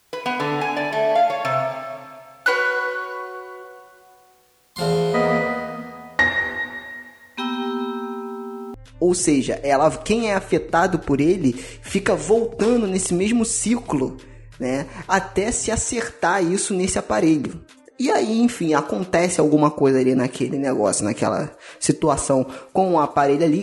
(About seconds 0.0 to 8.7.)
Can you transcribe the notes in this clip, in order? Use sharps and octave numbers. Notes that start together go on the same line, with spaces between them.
B4
B3
D3
G#5
D5
A3
F5
C#5
C3
F#4 B4 C#5 F#6
E2 F3 C6
A#3 B3 D#5 B5
A#6
A#3 B3 G4 G5 E6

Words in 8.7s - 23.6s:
Ou seja, ela, quem é afetado por ele fica voltando nesse mesmo ciclo, né, até se acertar isso nesse aparelho. E aí, enfim, acontece alguma coisa ali naquele negócio, naquela situação com o aparelho ali,